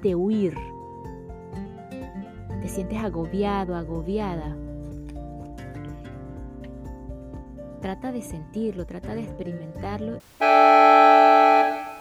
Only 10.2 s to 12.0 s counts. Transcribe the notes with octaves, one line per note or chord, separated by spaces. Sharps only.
D4 A4 E5 G5 G#5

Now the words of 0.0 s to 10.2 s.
de huir, sientes agobiado, agobiada, trata de sentirlo, trata de experimentarlo